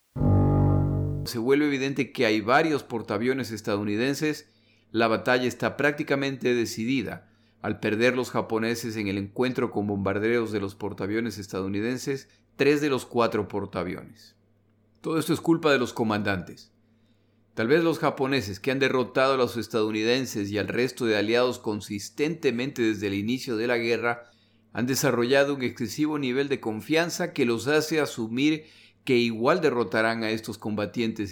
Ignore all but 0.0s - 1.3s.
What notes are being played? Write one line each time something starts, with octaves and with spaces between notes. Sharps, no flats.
G1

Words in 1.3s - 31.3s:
se vuelve evidente que hay varios portaaviones estadounidenses, la batalla está prácticamente decidida, al perder los japoneses en el encuentro con bombarderos de los portaaviones estadounidenses, tres de los cuatro portaaviones. Todo esto es culpa de los comandantes. Tal vez los japoneses, que han derrotado a los estadounidenses y al resto de aliados consistentemente desde el inicio de la guerra, han desarrollado un excesivo nivel de confianza que los hace asumir que igual derrotarán a estos combatientes